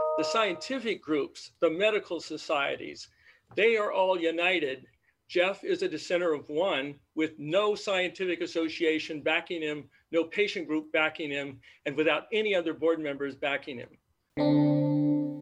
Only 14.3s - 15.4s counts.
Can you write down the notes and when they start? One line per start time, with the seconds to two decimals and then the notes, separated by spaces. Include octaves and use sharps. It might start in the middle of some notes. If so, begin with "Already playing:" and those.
14.37 D3 C4 D4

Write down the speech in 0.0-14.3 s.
The scientific groups, the medical societies, they are all united Jeff is a dissenter of one with no scientific association backing him, no patient group backing him, and without any other board members backing him.